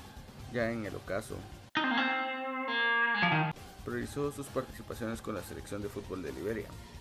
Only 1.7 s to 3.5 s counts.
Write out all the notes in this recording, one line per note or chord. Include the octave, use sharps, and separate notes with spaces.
D#4
C4
A#3
C4
A#3
G#3
F3
D#3